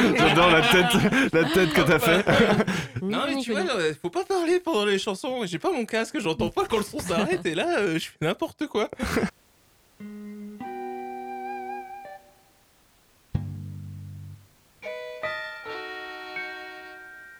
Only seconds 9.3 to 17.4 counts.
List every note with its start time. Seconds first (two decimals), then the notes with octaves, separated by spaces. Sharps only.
10.00 G#3
10.60 B3 F#4 G5
12.05 D5
13.34 G2 D3 G3 A#3
14.82 B4 D#5 C#7 D7
15.23 D#5 A5 F6 A#6 B6 D7
15.66 D#4 F#4 A4
16.36 G6 C#7